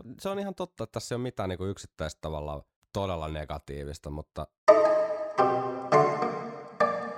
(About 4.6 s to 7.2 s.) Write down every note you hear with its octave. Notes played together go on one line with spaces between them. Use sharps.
D#4 E4 A4 D#5 A#5 B5
G#5
B2 C4 G4 B5
D3 A3 F#4 A#5 C6
A#3
A#3 D5 G#5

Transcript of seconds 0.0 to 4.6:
se on ihan totta, että tässä ei ole mitään niin yksittäistä tavalla todella negatiivista, mutta